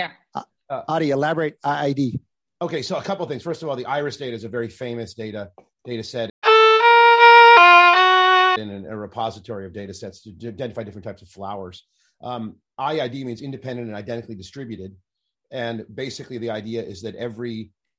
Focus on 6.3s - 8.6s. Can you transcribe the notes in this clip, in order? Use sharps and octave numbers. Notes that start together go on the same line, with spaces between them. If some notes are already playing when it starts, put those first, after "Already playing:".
A4
A#4
A#4
F4
F#4